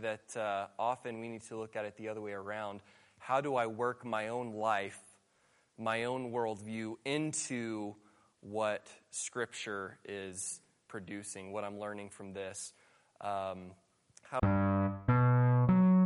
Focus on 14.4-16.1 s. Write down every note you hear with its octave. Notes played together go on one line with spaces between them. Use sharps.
G2
B2
F#3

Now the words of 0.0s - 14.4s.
that uh, often we need to look at it the other way around. How do I work my own life my own worldview into what Scripture is producing, what I'm learning from this. Um, how